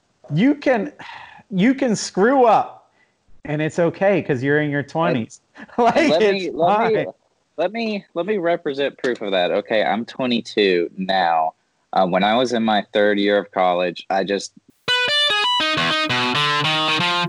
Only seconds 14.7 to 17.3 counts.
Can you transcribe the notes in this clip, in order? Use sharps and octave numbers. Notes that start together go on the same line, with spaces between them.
B4
D5
G#4
B5
D#4
E2
D#4
B2
D3
D#3
D#3
F3